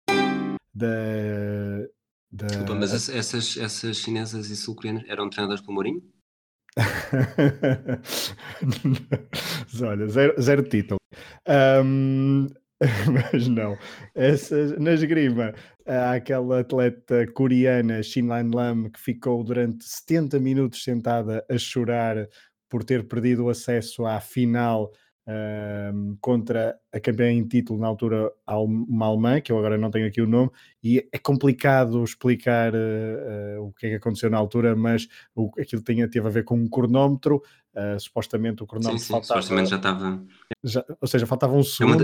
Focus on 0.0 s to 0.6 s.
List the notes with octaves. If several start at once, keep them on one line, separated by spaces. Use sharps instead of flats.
D3 G3 C4 D#4 F#4 G4